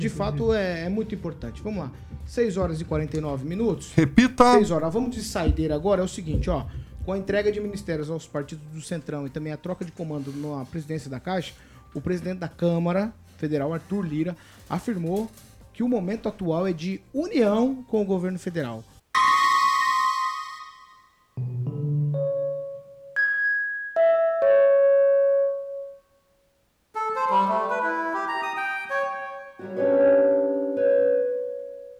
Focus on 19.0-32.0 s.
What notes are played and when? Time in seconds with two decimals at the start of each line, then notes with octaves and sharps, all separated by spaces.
19.15 C6 C#6 D#6 A#6 B6
21.37 B2
21.67 D3
22.14 C#5
23.16 G#6
23.96 E5
24.42 C#5
26.95 A4
27.16 C5
27.30 G3
27.48 A3
27.70 B4
27.83 E4
28.14 G4
28.28 A#5
28.42 D#6
28.57 G5
28.90 C#5
29.59 F#3 G3 F#4
29.77 C#4 D4 G4 B4 C#5
30.77 B4 C#5